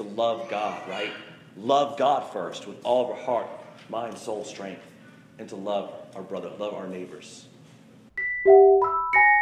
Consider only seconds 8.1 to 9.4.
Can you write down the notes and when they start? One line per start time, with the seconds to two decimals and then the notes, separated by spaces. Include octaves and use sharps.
8.18 B6
8.45 G4 E5 F#5
8.82 B5 E6
9.13 G#5 A#6 C#7